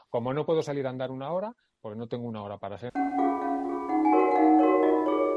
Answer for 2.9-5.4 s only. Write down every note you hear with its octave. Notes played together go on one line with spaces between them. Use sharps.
C#4 F#5
F4 G#4 F5
C#4 F5
F4 G#4
D#4 F#5
G#5
F#4 A#4 C#5
F#5
F#5
D#4 F5
F#4 A#4 C#5
F4 D#5
G#4 C#5